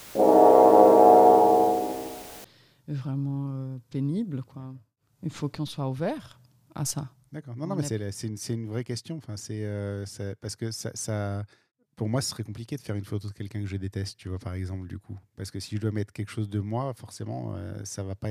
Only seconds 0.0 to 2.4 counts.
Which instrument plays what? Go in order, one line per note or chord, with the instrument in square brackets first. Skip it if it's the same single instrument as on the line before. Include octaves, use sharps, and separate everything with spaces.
[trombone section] C2 G#2